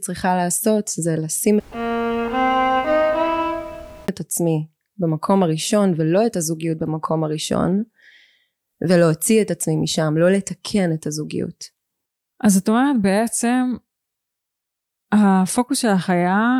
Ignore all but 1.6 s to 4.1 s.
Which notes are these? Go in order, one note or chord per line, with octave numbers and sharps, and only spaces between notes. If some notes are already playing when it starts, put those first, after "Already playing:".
A#3
C4
D#4
E4